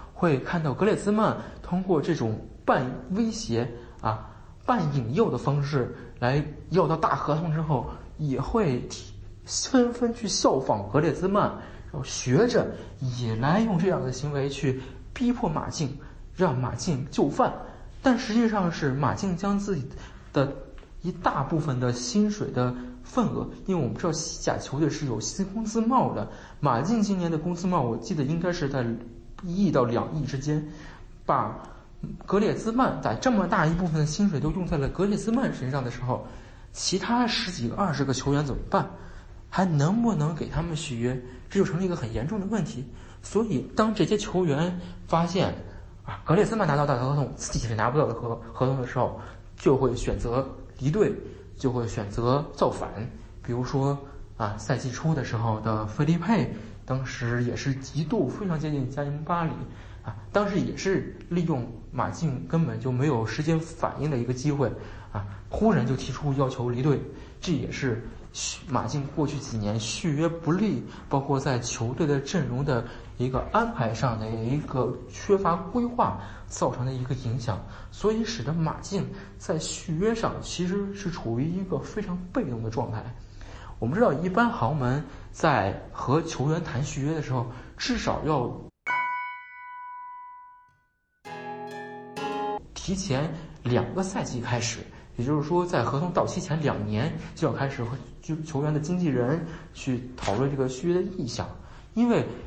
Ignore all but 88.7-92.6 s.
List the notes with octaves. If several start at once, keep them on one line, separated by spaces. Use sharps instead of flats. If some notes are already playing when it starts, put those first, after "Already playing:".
B5 F#6 C#7
B2 E3 G#4
D5 G#5
F2 G#3 C#4 A#5 B5
D#5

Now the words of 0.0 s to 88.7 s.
会看到格列兹曼通过这种半威胁啊、半引诱的方式来要到大合同之后，也会纷纷去效仿格列兹曼，然后学着也来用这样的行为去逼迫马竞，让马竞就范。但实际上是马竞将自己的一大部分的薪水的份额，因为我们知道西甲球队是有新工资帽的，马竞今年的工资帽我记得应该是在。一亿到两亿之间，把格列兹曼在这么大一部分的薪水都用在了格列兹曼身上的时候，其他十几个、二十个球员怎么办？还能不能给他们续约？这就成了一个很严重的问题。所以，当这些球员发现啊，格列兹曼拿到大合同，自己是拿不到的合合同的时候，就会选择离队，就会选择造反。比如说啊，赛季初的时候的菲利佩。当时也是极度非常接近加尼巴里，啊，当时也是利用马竞根本就没有时间反应的一个机会啊，忽然就提出要求离队，这也是马竞过去几年续约不利，包括在球队的阵容的一个安排上的一个缺乏规划造成的一个影响，所以使得马竞在续约上其实是处于一个非常被动的状态。我们知道，一般豪门在和球员谈续约的时候，至少要